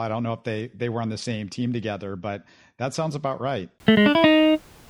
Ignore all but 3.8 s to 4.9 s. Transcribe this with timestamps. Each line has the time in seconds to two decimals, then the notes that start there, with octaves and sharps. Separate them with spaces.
3.88 A3
3.97 G#3
4.06 D4
4.15 E4
4.24 D#4